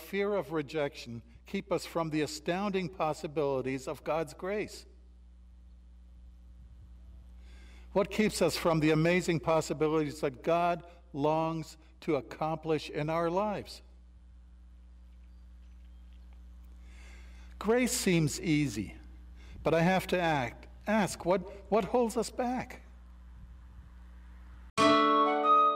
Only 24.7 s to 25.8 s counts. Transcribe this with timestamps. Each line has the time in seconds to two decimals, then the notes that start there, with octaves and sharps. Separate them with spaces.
24.78 A3 D4 E5 C#6
25.26 F#5
25.43 D#6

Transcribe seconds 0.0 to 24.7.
fear of rejection, keep us from the astounding possibilities of God's grace? What keeps us from the amazing possibilities that God longs to accomplish in our lives? Grace seems easy, but I have to act, ask what, what holds us back?